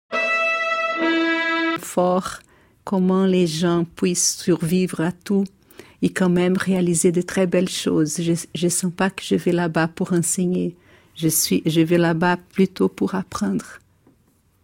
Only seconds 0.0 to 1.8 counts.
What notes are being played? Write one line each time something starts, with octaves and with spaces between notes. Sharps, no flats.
E5
E4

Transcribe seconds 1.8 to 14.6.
forts, comment les gens puissent survivre à tout et quand même réaliser de très belles choses. Je ne sens pas que je vais là-bas pour enseigner. Je, suis, je vais là-bas plutôt pour apprendre.